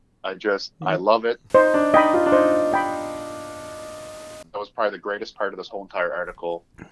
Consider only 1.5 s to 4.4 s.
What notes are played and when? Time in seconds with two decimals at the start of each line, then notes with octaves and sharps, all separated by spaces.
1.54 D#4 C5
1.74 D4
1.94 D#4 D#5 G5 B5
2.13 F4
2.26 D4
2.32 D#4 C5
2.73 D#5 G5 B5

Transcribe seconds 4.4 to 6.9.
That was probably the greatest part of this whole entire article